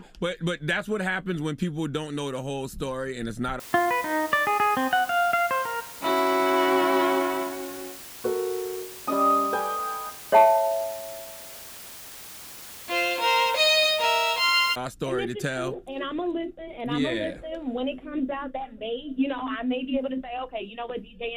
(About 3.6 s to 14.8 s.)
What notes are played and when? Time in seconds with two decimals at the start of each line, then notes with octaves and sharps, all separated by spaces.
3.74 F4
3.91 B4
4.04 D#4
4.33 D5
4.47 G#4
4.60 G#4
4.77 C4
4.93 F#5
5.09 F5
5.33 F5
5.51 C5
5.65 A#4
6.02 C#4 E4 F#4
8.24 F#4 A4 A#4
9.07 G3 C#4 D#5 D#6
9.53 A4 B4 G5 G#5
10.32 C#5 E5 F#5 A5
12.89 F4 C5
13.20 A#4 C5
13.56 D#5 D#6
13.99 A#4 E5
14.38 C6 F6